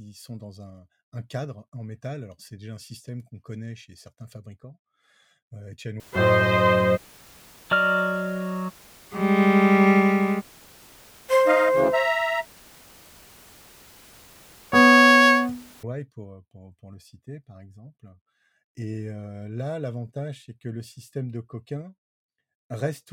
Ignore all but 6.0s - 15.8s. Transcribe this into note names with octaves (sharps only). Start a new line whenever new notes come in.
F#2 A2 C5 D#5
F#3 D5 D#5 F6
G3 G#3
C5 C6
D#4 D#5 F5
D2 C#3 E3
E5 A#5
B3 C#5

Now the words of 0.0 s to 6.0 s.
ils sont dans un, cadre en métal. Alors, c'est déjà un système qu'on connaît chez certains fabricants, euh,